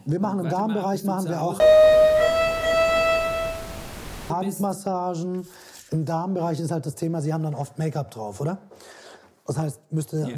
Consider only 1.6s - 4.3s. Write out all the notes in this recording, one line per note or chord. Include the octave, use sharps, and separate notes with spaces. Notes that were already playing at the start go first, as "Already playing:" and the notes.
Already playing: D#5
E5
E5